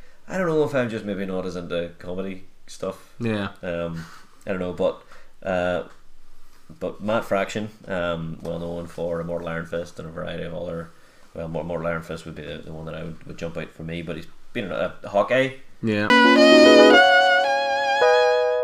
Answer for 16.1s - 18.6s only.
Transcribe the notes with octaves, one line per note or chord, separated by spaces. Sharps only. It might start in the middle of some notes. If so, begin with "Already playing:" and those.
Already playing: A#3 C#4 B4
C#4 F4
C#4 F4 D#5
D#4 F#4
G#4 B4
G#4 B4
C#5 F5 F#5
G#5
B4 D#5